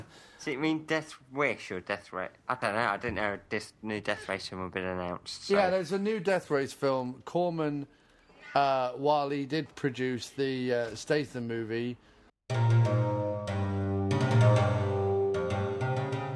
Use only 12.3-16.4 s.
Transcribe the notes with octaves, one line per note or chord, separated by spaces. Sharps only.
C3
A#2
A#2
G#2
G2
C#3
C3
A#2
G#2
G2
F2
G2
C3
C#3
C#3